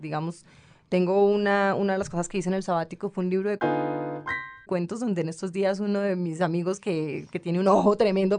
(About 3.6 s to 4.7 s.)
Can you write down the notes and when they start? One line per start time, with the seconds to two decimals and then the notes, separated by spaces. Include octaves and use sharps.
3.61 D3 B3 D#4 F4 G#5 G6
4.26 C6 G6 A#6 B6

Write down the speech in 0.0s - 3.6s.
Digamos, tengo una, una de las cosas que hice en el sabático fue un libro de